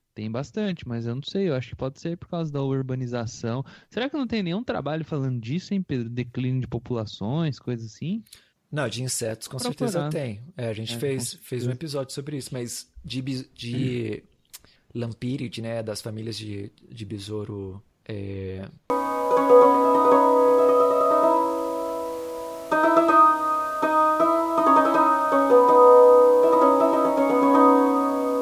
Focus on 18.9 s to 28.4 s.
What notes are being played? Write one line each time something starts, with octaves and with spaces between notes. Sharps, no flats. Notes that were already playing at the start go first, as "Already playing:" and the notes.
Already playing: B3 C#4 D#4 B4 C#5 D#5
B4
C#4 C#5
B3 B4
C#4 C#5
D#5
E5
D#4 D#5
B4
C#4 C#5
D#5
E5
D#5
E5
D#5
E5
D#4 D#5
E4 E5
D#4 D#5
E4 E5
E4 E5
D#4 D#5
D#4 D#5
E4 E5
D#4 D#5
C#4 C#5
D#4 D#5
E4 E5
D#4 D#5
C#4 C#5
B3 B4
D#4 D#5
E4 E5
D#4 D#5
C#4 C#5
E4 E5
D#4 D#5
C#4 C#5
C#4 C#5
B3 B4
C#4 C#5
D#4 D#5